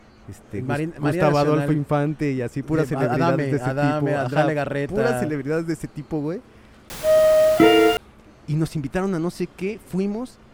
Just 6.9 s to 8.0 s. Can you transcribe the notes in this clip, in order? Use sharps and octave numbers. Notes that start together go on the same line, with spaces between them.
D#5
E4 A4 A#4 F5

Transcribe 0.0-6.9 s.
este, Marina Gustavo Adolfo. Infante y así, puras Eh, celebridades Adame, de ese Adame, tipo. Andrea Legarreta. Puras celebridades de ese tipo, güey.